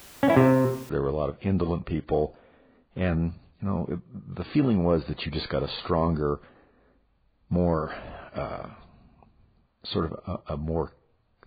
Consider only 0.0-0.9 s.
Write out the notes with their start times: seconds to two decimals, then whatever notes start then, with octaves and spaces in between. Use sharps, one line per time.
0.23 C#4
0.30 E4
0.36 C3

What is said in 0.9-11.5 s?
There were a lot of indolent people, and you know, it, the feeling was that you just got a stronger, more uh, sort of a, a more